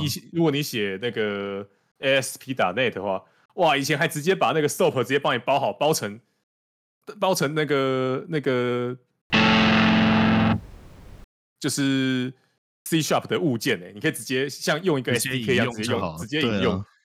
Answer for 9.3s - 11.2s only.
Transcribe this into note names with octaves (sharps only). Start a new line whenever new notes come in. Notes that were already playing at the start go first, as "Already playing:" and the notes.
F2 A2 A3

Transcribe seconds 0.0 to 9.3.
以如果你写那个 ASP 打 net 的话，哇，以前还直接把那个 SOAP 直接帮你包好，包成 包成那个那个